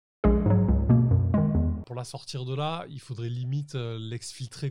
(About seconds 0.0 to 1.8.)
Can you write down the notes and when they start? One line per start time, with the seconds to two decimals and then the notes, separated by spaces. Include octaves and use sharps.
0.24 A#1 G#3 G#4
0.46 G#2 F#3
0.68 C#2
0.89 B2 A#3
1.11 F#2
1.34 D#3 G#3
1.55 E2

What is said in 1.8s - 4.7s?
pour la sortir de là, il faudrait limite euh, l'exfiltrer,